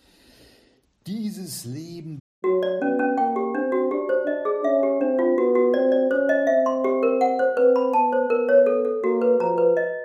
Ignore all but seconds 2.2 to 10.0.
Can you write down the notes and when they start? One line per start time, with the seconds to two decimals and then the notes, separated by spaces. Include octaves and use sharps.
2.44 F#3 F#4
2.63 D5
2.81 B3 C#4
2.99 C#4
3.18 A#3 G5
3.36 G4
3.54 C4 D4
3.72 F#4
3.91 D4 G4
4.09 C5
4.27 D4 D#5
4.45 G#4
4.64 C#4 E5
4.83 G4
5.00 C4 D4
5.19 F4
5.37 B3 F#4
5.55 F#4
5.74 C4 D5
5.92 D5
6.10 C#4 C5
6.29 D#5
6.47 C4 E5
6.66 C6
6.84 G4
7.03 A#4
7.21 F#5
7.39 C5
7.57 C4 B4
7.76 B5
7.93 B3 A5
8.13 C5
8.30 B3 A#4
8.49 C#5
8.66 A4
8.85 A4
9.03 A#3 F#4
9.21 B4
9.40 F3 A#5
9.58 B4
9.77 D#5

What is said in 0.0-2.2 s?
Dieses Leben,